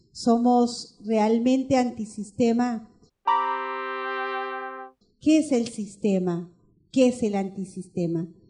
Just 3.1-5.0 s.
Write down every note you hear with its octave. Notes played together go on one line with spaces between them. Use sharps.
C4 G4 A#5 B5 D6